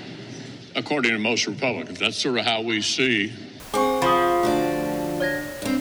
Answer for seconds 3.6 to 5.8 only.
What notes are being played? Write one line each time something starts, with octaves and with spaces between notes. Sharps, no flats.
C4 G#4 C5 F#5 G#5 C#6 D6
F3 B5 D#6
D3 A3 F#4 D5
C#5 G#6 A#6
G2 C4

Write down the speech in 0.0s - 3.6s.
according to most Republicans. That's sort of how we see